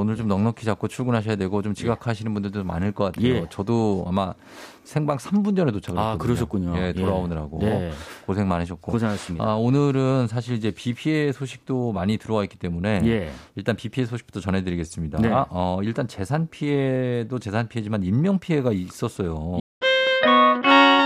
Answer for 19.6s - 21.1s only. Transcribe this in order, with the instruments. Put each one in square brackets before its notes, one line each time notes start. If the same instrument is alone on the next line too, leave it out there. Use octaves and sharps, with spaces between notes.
[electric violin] C5
[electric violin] B3 [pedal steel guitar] D#5 C#6
[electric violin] C#4 A#5 [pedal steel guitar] F#4